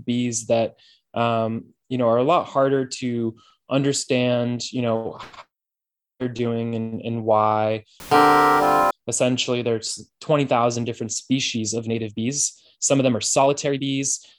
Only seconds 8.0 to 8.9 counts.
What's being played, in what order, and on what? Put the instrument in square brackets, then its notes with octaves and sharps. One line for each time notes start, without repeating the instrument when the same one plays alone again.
[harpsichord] D3 [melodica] C4 G4 A#4
[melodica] G3 C4 F4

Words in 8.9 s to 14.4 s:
Essentially, there's 20,000 different species of native bees. Some of them are solitary bees.